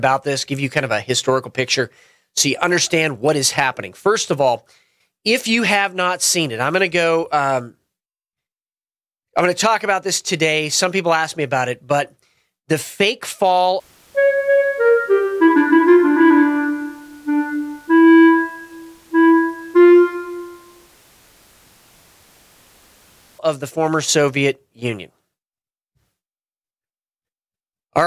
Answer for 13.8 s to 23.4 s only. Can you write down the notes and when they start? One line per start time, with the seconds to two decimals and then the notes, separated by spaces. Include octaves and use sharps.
14.17 C#5
14.48 C#5
14.79 A#4
15.10 G4
15.41 E4
15.56 D4
15.72 E4
15.87 F4
16.03 D4
16.16 E4
16.30 D4
17.27 D4
17.90 E4
19.13 E4
19.75 F4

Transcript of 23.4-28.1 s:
of the former Soviet Union. All